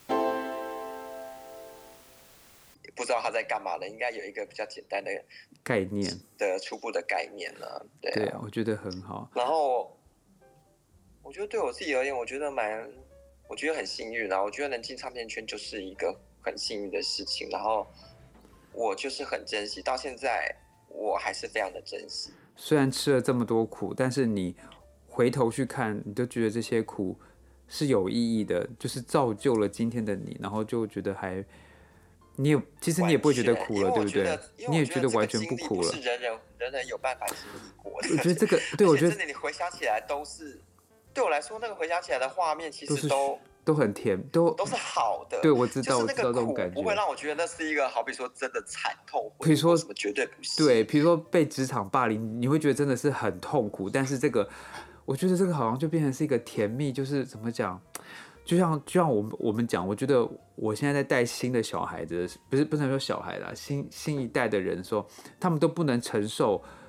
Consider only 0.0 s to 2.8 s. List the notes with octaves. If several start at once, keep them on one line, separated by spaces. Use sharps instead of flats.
C4 E4 G4 A4 C5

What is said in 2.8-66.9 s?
不知道他在干嘛的，应该有一个比较简单的概念的初步的概念了。对啊，对啊，我觉得很好。然后我觉得对我自己而言，我觉得蛮。我觉得很幸运，然后我觉得能进唱片圈就是一个很幸运的事情，然后我就是很珍惜，到现在我还是非常的珍惜。虽然吃了这么多苦，但是你回头去看，你都觉得这些苦是有意义的，就是造就了今天的你，然后就觉得还，你也其实你也不会觉得苦了，对不对？你也觉得完全不苦了。是人人人人有办法经历过的。我觉得这个 对我觉得真的，你回想起来都是。对我来说，那个回想起来的画面，其实都都很甜，都都是好的。对，我知道，就是那个苦不会让我觉得那是一个，好比说真的惨痛。比如说什么绝对不是。对，比如说被职场霸凌，你会觉得真的是很痛苦。但是这个，我觉得这个好像就变成是一个甜蜜，就是怎么讲？就像就像我们我们讲，我觉得我现在在带新的小孩子，不是不能说小孩啦，新新一代的人说，他们都不能承受